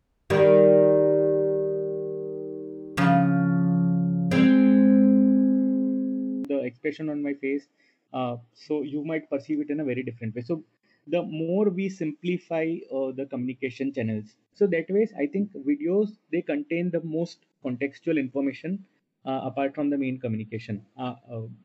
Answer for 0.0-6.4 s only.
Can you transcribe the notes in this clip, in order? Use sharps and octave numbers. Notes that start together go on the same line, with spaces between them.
D#3 G3
C#3 F3
G#3 C4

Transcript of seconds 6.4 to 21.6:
the expression on my face, uh, so you might perceive it in a very different way. So the more we simplify uh, the communication channels so that way i think videos they contain the most contextual information uh, apart from the main communication uh, uh